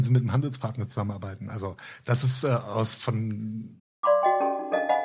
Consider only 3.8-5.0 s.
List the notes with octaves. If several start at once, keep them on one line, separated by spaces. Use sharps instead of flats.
D5 F5 B5 C6 D6
F#4 D#5 G5 C6
C#4 G4 A4 G5 A5 B5
D#4
D4 A4 A#4 D#5 F5 A5
C5 D#5 F5 F#5 G#5 B5